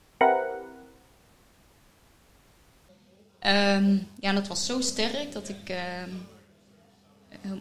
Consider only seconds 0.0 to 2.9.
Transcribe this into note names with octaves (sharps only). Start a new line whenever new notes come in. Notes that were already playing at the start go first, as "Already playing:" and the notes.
C4 E4 G4 A#4 B4 F#5